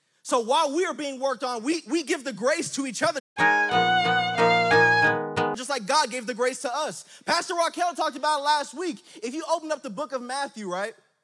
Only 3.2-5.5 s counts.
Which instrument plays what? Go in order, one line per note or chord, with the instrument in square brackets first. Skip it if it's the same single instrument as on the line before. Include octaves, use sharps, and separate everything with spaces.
[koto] G#3 D#4 A#4 C#5 [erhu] G#5
[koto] A#2 F3 B3 [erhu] F#5
[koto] A#2 F3 B3
[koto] A#2 F3 A#3 D#4 [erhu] F5
[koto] A#2 F3 A#3 D#4 [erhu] G#5
[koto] D#3 G#3 B3
D#3 G#3 B3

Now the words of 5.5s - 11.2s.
just like God gave the grace to us. Pastor Raquel talked about it last week. If you open up the book of Matthew, right?